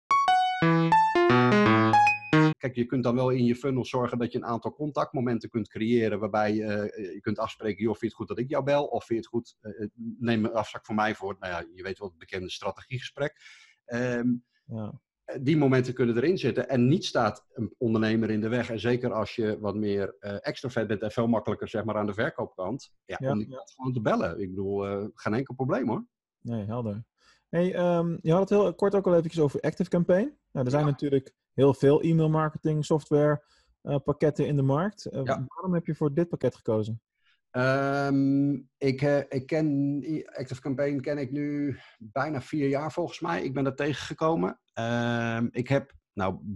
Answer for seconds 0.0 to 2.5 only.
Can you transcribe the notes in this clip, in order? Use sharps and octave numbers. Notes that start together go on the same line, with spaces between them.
C#6
F#5
E3
A5
F4
B2
G#3
A2
G#5
D#7
D#3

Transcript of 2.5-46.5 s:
Kijk, je kunt dan wel in je funnel zorgen dat je een aantal contactmomenten kunt creëren. Waarbij eh, je kunt afspreken: joh, vind je het goed dat ik jou bel? Of vind je het goed, eh, neem een afspraak voor mij voor. Nou ja, je weet wel het bekende strategiegesprek. Ehm, Ja. die momenten kunnen erin zitten. En niet staat een ondernemer in de weg. En zeker als je wat meer eh extrovert bent en veel makkelijker zeg maar, aan de verkoopkant. Ja, Ja, om die ja. gewoon te bellen. Ik bedoel, eh, geen enkel probleem hoor. Nee, helder. Hey, ehm, je had het heel kort ook al eventjes over Active Campaign. Nou, er zijn Ja. natuurlijk heel veel e-mail marketing software eh, pakketten in de markt. Eh, Ja. Waarom heb je voor dit pakket gekozen? Ehm, ik, eh, ik ken Active Campaign ken ik nu bijna vier jaar volgens mij. Ik ben er tegengekomen. Ehm, ik heb nou